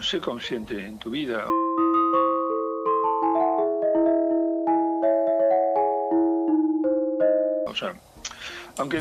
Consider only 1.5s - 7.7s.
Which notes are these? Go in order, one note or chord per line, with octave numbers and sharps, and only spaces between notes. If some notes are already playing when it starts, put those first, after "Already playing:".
Already playing: E4 C5 C6
E4 D#6
D#6
C5 C#6
A4
A4 C6
A5
E4 G#5
E5
F#5
G#4 E5
D#5
E4
E5
E4
E4 G#5
C#5 E5
E5
C#5
F#5
G#4 G#5
E4
D#4
C5
C5 D#5